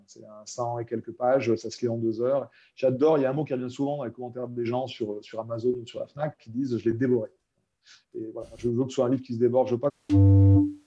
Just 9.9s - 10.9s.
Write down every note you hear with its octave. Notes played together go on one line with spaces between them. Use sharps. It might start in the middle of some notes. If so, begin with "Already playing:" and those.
G2